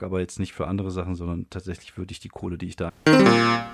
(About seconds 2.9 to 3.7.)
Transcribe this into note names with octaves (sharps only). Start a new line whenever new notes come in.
D#3
C4
G3
A#2